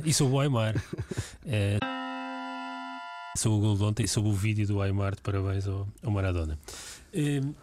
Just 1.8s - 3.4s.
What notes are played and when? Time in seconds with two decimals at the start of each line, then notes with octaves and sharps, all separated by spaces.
1.82 C4 F5 A5 B5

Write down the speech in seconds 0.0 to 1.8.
e sobre o Aymar, é,